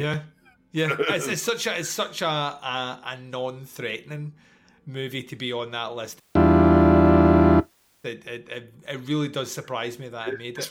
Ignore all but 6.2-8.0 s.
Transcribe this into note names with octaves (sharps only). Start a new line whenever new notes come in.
E2 G3 D4 E4 F4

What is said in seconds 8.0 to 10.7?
It, it it it really does surprise me that I made It's it.